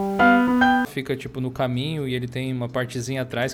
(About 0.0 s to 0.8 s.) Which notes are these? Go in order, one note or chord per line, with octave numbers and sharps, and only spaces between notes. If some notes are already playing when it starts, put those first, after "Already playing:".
Already playing: G3
B3 F5 F6
B3
G5 G6